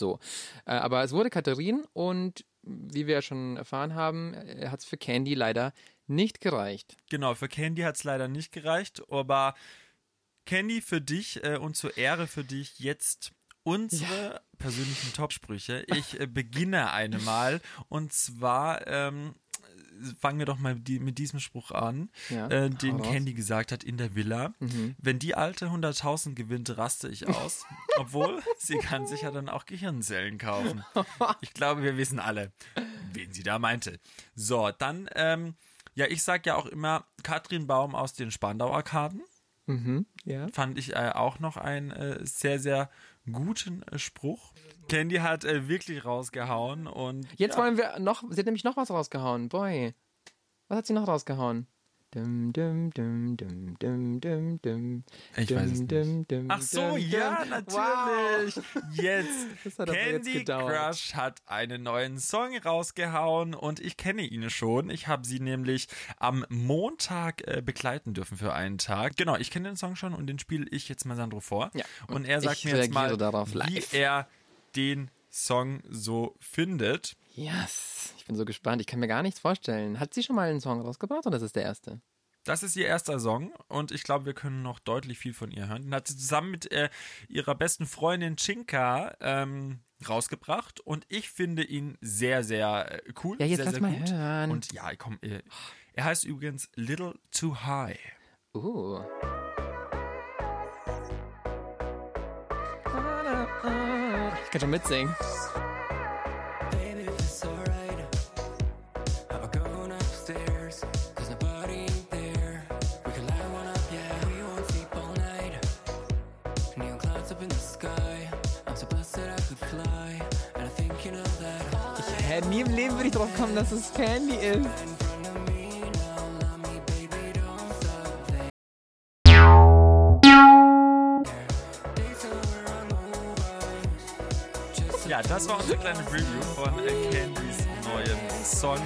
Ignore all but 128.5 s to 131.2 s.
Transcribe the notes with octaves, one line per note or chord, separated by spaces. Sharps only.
E2
C#4